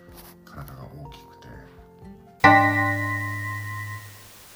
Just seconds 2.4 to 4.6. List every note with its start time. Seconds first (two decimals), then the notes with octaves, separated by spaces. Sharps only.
2.44 G#2 D4 D#5 G5 C6 A#6 B6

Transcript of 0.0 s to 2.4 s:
体が大きくて。